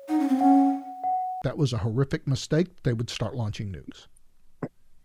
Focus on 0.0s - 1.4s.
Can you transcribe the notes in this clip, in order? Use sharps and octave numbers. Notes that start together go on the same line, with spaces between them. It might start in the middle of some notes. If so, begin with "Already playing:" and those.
Already playing: C#5
D#4 F#5
C#4
C4
C#4 F#5
F#5
F#5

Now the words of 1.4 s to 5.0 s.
that was a horrific mistake they would start launching nukes.